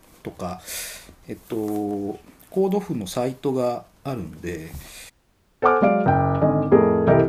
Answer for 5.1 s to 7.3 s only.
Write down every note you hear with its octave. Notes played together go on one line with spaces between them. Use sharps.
A4 C5 F#5 G#5 D6 F6
F#3 G#3 D5 F5 D7
F#1 G5
G#1 D3 D#5 G#5
F2 A2 A3 G#4 A#4 A5
C2 E3 G4 A4 A#4 D#5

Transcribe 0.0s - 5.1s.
とか、えっと、コード譜のサイトがあるんで、